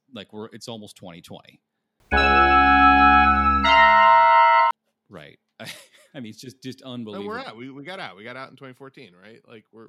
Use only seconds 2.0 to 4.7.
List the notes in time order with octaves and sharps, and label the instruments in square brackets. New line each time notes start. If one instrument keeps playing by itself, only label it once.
[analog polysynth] C#2 E6 [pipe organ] F#5 G#5
[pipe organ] E5 F5 F#6 [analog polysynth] A#5 C6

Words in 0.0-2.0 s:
like we're it's almost 2020,